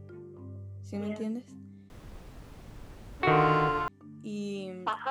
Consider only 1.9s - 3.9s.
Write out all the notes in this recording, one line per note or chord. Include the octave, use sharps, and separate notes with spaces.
D3 D#3 F4 F#4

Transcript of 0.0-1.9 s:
¿Sí me entiendes?